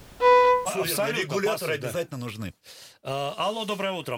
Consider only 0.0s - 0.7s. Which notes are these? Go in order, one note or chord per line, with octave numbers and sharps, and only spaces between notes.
B4